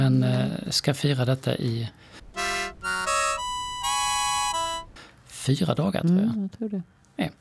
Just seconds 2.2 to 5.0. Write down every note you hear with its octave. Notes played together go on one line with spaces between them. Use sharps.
G3 F4 E5
F#3 F6
C#5 D#5 E6
B5
G#5 B5 C#6
E4 B5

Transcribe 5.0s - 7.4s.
fyra dagar tror jag. Mm, jag tror det.